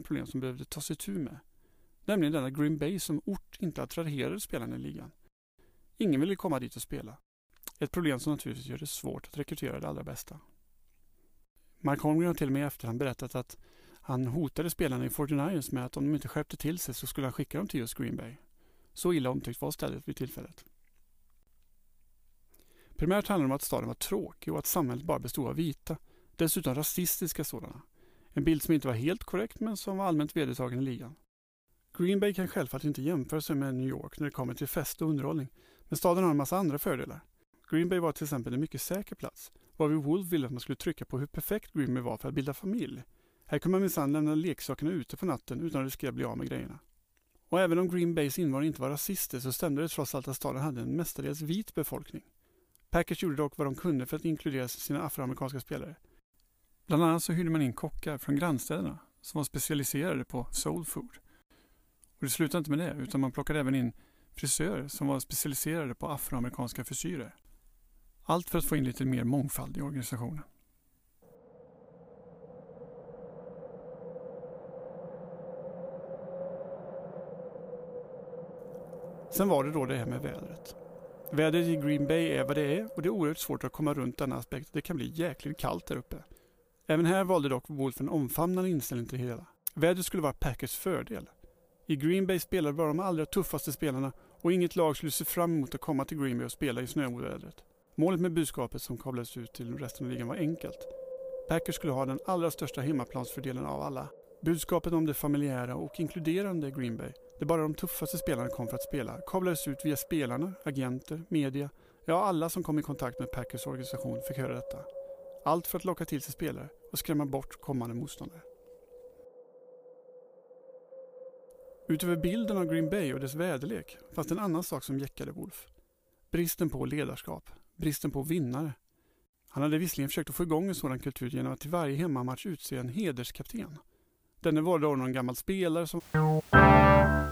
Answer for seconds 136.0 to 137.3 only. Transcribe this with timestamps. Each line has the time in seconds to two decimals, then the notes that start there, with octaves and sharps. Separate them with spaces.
136.14 D#3
136.53 D2 C3 G3 D4 E6 G6